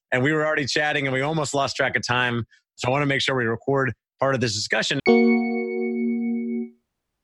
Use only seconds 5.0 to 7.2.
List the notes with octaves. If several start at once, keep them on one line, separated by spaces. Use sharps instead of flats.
A#3 F#4 C#7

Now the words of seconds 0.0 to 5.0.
And we were already chatting and we almost lost track of time. So I want to make sure we record part of this discussion.